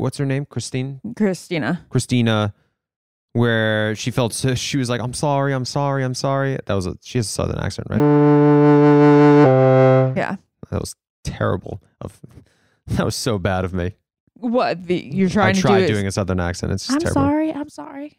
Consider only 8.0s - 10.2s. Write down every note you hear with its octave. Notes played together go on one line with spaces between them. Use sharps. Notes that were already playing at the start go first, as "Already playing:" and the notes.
Already playing: D3
C3